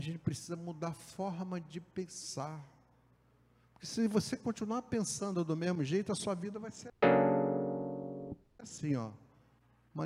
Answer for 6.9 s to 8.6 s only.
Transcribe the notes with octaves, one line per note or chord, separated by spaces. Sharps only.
C#3 F#3 A#3 D4 G#4 A4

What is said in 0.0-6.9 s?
gente precisa mudar a forma de pensar. Porque se você continuar pensando do mesmo jeito, a sua vida vai ser